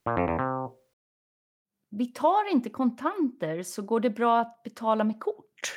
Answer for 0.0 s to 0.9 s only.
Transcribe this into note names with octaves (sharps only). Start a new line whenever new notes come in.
A#2
F2
E2
C3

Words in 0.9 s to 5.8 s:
Vi tar inte kontanter så går det bra att betala med kort.